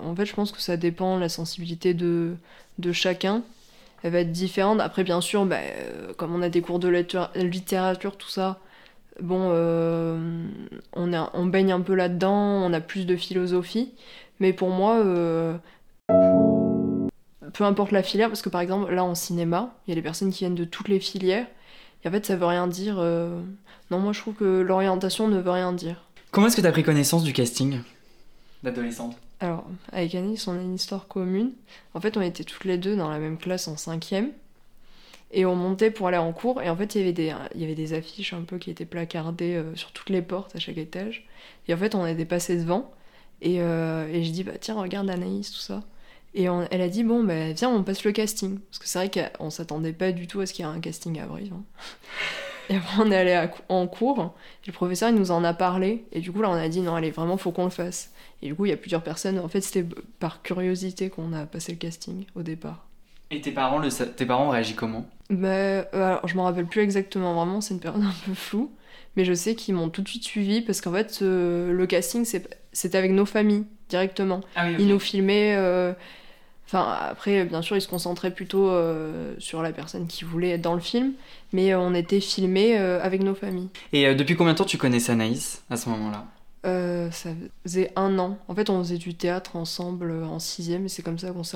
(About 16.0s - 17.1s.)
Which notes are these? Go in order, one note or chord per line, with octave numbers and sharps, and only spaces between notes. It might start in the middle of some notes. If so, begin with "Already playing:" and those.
F#2 E5
C#3 F#3 A3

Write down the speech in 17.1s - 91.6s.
peu importe la filière, parce que par exemple, là en cinéma, il y a des personnes qui viennent de toutes les filières. Et en fait, ça veut rien dire. Non, moi je trouve que l'orientation ne veut rien dire. Comment est-ce que t'as pris connaissance du casting? Alors, avec Anis, on a une histoire commune. En fait, on était toutes les deux dans la même classe en cinquième. Et on montait pour aller en cours. Et en fait, il y avait des, affiches un peu qui étaient placardées euh, sur toutes les portes à chaque étage. Et en fait, on était passé devant. Et, euh, et je dis, bah tiens, regarde Anaïs, tout ça. Et elle a dit bon bah viens on passe le casting parce que c'est vrai qu'on s'attendait pas du tout à ce qu'il y ait un casting à Brive. hein. Et après on est allé à en cours, et le professeur il nous en a parlé et du coup là on a dit non allez vraiment faut qu'on le fasse. Et du coup il y a plusieurs personnes, en fait c'était par curiosité qu'on a passé le casting au départ. Et tes parents, le, tes parents ont réagi comment? Bah, euh, alors, je m'en rappelle plus exactement, vraiment, c'est une période un peu floue. Mais je sais qu'ils m'ont tout de suite suivi parce qu'en fait, euh, le casting, c'est- c'était avec nos familles directement. Ah oui, Ils nous filmaient. euh, Enfin, après, bien sûr, ils se concentraient plutôt euh, sur la personne qui voulait être dans le film, mais euh, on était filmés euh, avec nos familles. Et euh, depuis combien de temps tu connaissais Anaïs à ce moment-là? Euh, ça faisait un an. En fait, on faisait du théâtre ensemble en sixième et c'est comme ça qu'on s'est